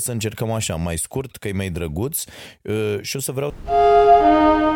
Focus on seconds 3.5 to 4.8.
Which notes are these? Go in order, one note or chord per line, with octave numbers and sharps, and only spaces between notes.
G#4 F5
D#4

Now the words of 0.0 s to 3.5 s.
să încercăm așa, mai scurt, că e mai drăguț. Uh, și o să vreau